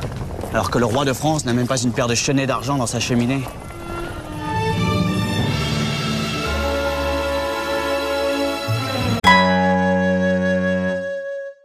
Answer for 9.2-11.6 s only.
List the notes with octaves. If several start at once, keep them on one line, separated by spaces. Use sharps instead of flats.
F#2 C#5 G#5 B5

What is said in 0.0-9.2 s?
Alors que le roi de France n'a même pas une paire de chenets d'argent dans sa cheminée.